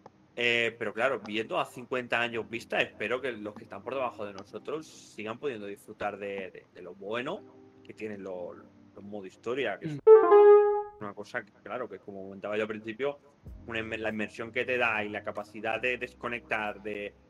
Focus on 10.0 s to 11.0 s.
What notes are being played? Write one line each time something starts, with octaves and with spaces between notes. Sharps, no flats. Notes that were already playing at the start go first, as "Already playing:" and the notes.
A4
G4
F4
G#4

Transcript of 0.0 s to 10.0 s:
Eh, pero claro, viendo a 50 años vista, espero que los que están por debajo de nosotros sigan pudiendo disfrutar de, de- de lo bueno que tienen los, los modo historia, que es Mm.